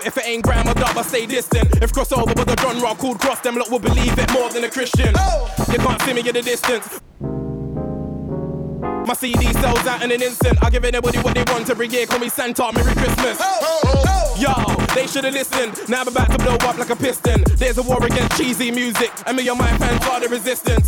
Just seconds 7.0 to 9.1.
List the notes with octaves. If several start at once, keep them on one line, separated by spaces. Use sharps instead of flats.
C#2 C3 D#3
D#2 D3 F3 G#3 C4
D#2 C#3 F#3
G3 B3 D4 F4 G#4